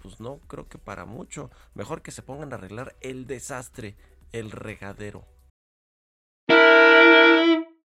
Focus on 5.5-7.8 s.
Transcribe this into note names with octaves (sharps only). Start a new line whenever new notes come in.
D4 E4 A#4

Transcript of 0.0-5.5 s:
Pues no, creo que para mucho. Mejor que se pongan a arreglar el desastre, el regadero